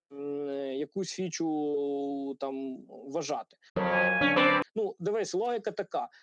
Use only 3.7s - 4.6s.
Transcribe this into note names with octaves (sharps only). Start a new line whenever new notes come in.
F2 F#3 A#4 C#5
G#5
C#4 D4
C4 B4 D5